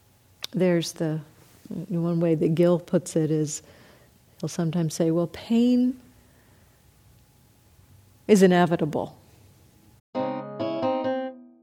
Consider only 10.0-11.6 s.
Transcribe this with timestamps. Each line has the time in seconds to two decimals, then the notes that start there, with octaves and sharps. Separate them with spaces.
10.15 C#3 G#3 C4 D#4
10.60 C#4 E4
10.82 C4 D#4
11.04 C4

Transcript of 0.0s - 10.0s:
there's the one way that Gil puts it is he'll sometimes say, well, pain is inevitable,